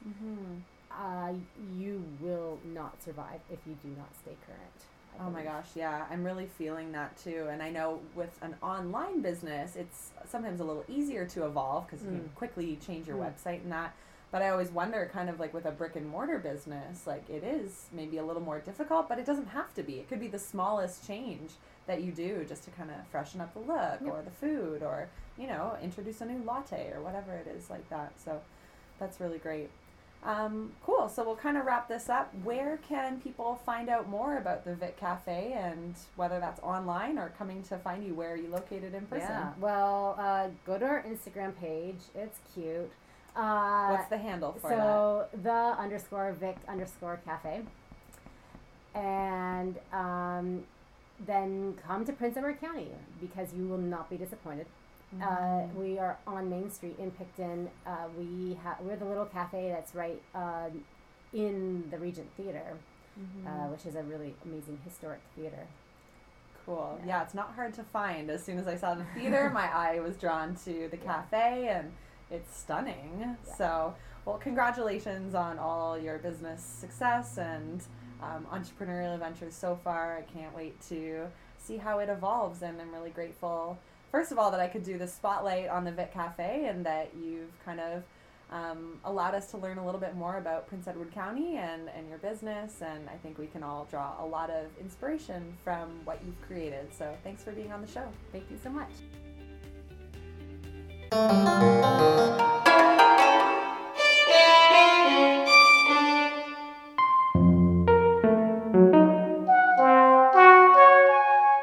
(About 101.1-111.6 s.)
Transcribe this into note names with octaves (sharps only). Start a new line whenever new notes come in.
A3
G3
F4
A#2
C4
D#3
A#3
A#4
C#4 E4 E5 F5
C#3
G#4 A#4 G5
C#4 E4 A4
G3
D5
E4
F4
C#4
D6
D4
C6
F2
A#4
A3
F#3
D#4
F#5
C4
F#4
C#5
G#5